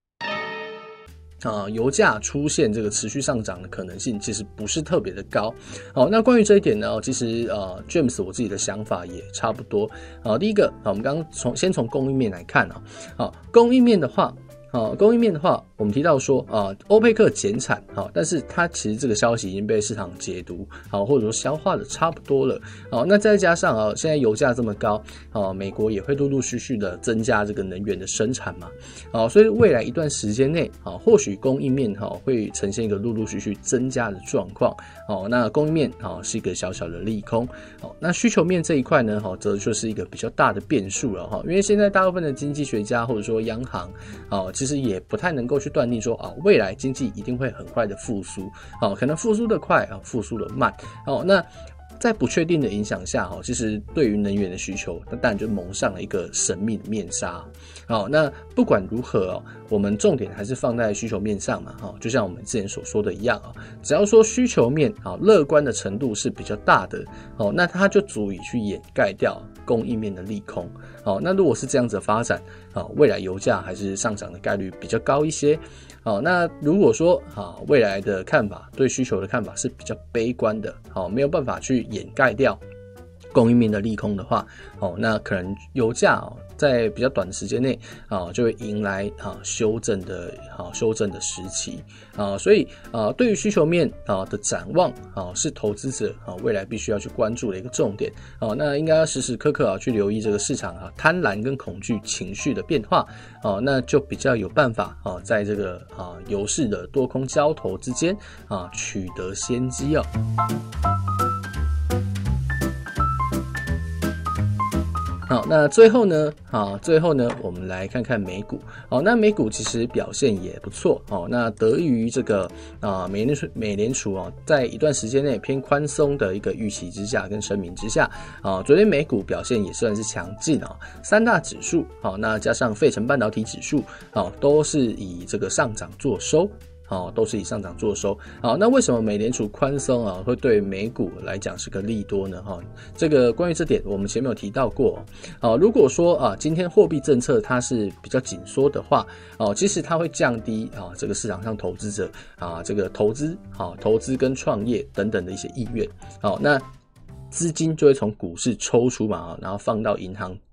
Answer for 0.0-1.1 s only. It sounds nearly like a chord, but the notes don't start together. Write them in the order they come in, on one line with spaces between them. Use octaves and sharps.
A#5 A5 D#5 A4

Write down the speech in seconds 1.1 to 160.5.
啊油价出现这个持续上涨的可能性其实不是特别的高。好，那关于这一点呢，其实呃 James 我自己的想法也差不多。好，第一个好，我们刚刚从先从供应面来看啊，好，供应面的话。啊，供应面的话，我们提到说啊，欧佩克减产，好，但是它其实这个消息已经被市场解读，好，或者说消化的差不多了，好，那再加上啊，现在油价这么高，啊，美国也会陆陆续续的增加这个能源的生产嘛，啊，所以未来一段时间内，啊，或许供应面哈会呈现一个陆陆续续增加的状况，哦，那供应面啊是一个小小的利空，好，那需求面这一块呢，哈，则就是一个比较大的变数了哈，因为现在大部分的经济学家或者说央行，啊。其实也不太能够去断定说啊，未来经济一定会很快的复苏，哦，可能复苏的快啊，复苏的慢，哦，那。在不确定的影响下，哈，其实对于能源的需求，那当然就蒙上了一个神秘的面纱。好，那不管如何哦，我们重点还是放在需求面上嘛，哈，就像我们之前所说的一样啊，只要说需求面啊乐观的程度是比较大的，哦，那它就足以去掩盖掉供应面的利空。好，那如果是这样子的发展，啊，未来油价还是上涨的概率比较高一些。好，那如果说啊，未来的看法对需求的看法是比较悲观的，好，没有办法去掩盖掉供应面的利空的话，哦，那可能油价哦。在比较短的时间内啊，就会迎来啊修正的啊修正的时期啊，所以啊，对于需求面啊的展望啊，是投资者啊未来必须要去关注的一个重点啊。那应该要时时刻刻啊去留意这个市场啊贪婪跟恐惧情绪的变化啊，那就比较有办法啊，在这个啊油市的多空交投之间啊取得先机哦。好，那最后呢？好，最后呢，我们来看看美股。好，那美股其实表现也不错。哦，那得益于这个啊，美联储美联储啊，在一段时间内偏宽松的一个预期之下跟声明之下，啊，昨天美股表现也算是强劲啊。三大指数，好，那加上费城半导体指数，好，都是以这个上涨作收。哦，都是以上涨作收。好，那为什么美联储宽松啊，会对美股来讲是个利多呢？哈，这个关于这点，我们前面有提到过。啊，如果说啊，今天货币政策它是比较紧缩的话，哦，其实它会降低啊，这个市场上投资者啊，这个投资啊，投资跟创业等等的一些意愿。好，那资金就会从股市抽出嘛，然后放到银行。